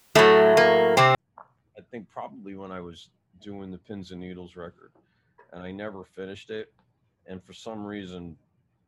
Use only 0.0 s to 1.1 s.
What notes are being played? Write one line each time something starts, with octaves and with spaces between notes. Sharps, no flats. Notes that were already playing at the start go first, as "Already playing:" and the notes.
A2 F#3 A3
A#3
C3 C4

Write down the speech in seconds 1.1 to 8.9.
I think probably when I was doing the Pins and Needles record, and I never finished it. And for some reason,